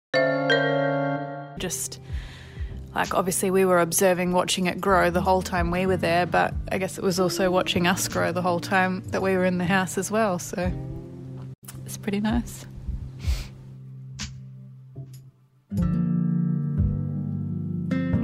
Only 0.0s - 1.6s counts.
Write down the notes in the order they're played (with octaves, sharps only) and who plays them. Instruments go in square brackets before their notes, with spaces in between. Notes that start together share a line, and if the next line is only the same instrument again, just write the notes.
[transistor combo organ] D3 C#4 F5 [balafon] C5 E5
[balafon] A#4 C#5